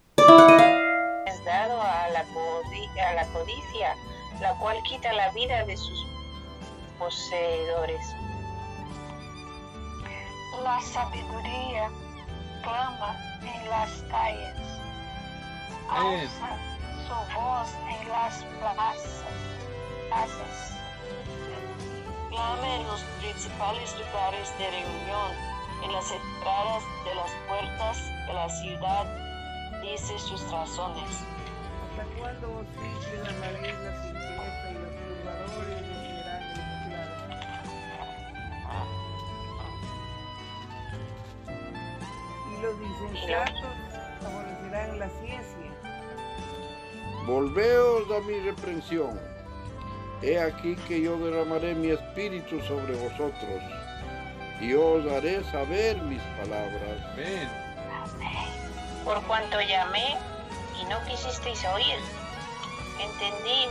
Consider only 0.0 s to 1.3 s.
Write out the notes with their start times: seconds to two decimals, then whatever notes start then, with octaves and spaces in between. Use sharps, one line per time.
0.18 D5
0.28 E4
0.38 F#5
0.48 D#5
0.58 F5